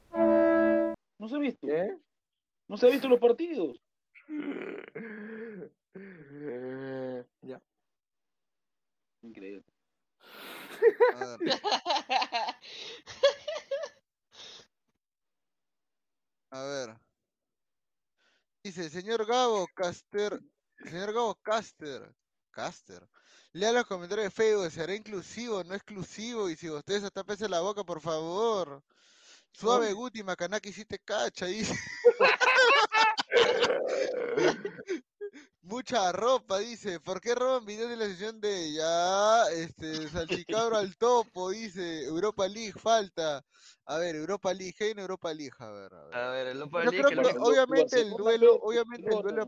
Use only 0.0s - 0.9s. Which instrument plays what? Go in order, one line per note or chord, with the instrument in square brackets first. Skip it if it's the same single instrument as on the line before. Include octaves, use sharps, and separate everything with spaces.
[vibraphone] A3 D5 [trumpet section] E4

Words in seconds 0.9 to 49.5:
No se ha visto. ¿Qué? No se ha visto los partidos. Ya. Increíble. A ver, a ver. Dice, señor Gabo Caster, señor Gabo Caster, Caster, lea los comentarios de Facebook, será inclusivo, no exclusivo, y si ustedes se tapense la boca, por favor. Suave Guti, Macanaki, si te cacha, dice. Mucha ropa, dice. ¿Por qué roban videos de la sesión de ya? Este, Salchicabro al topo, dice. Europa League, falta. A ver, Europa League, ¿qué hay en Europa League? A ver, a ver. A ver, el Europa Yo League, creo el que obviamente el duelo, obviamente el duelo